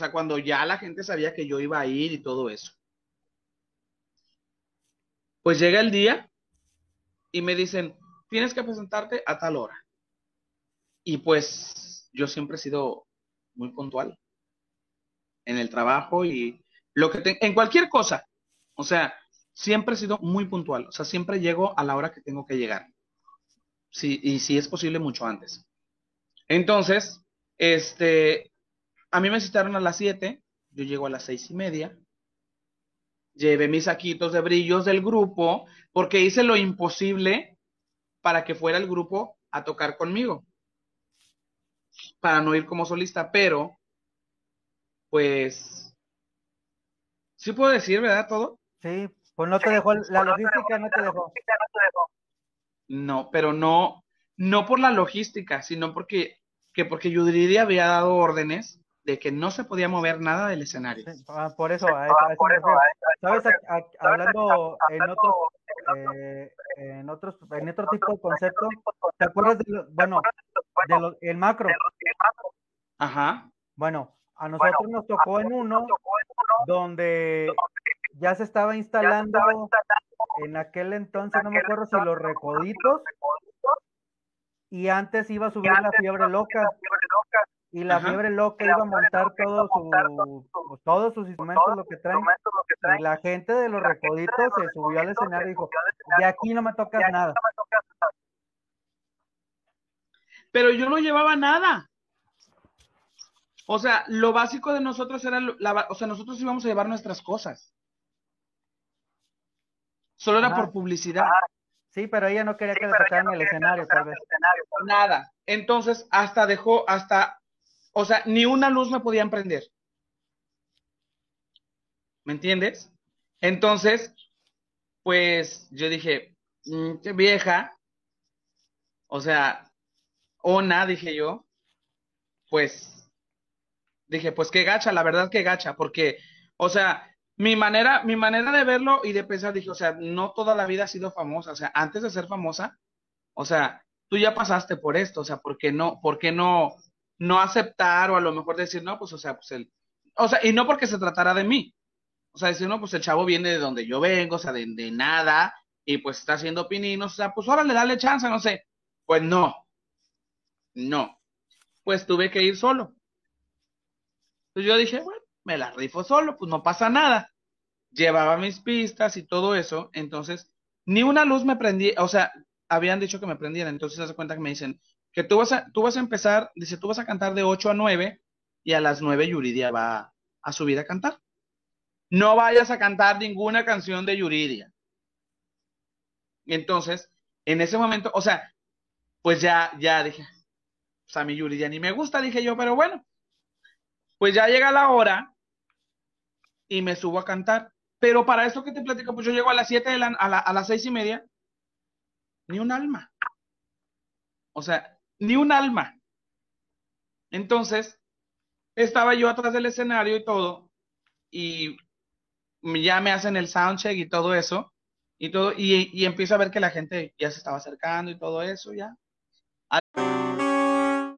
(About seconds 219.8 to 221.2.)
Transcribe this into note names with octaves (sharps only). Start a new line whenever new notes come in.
C3 F#3 D4
C#4 G4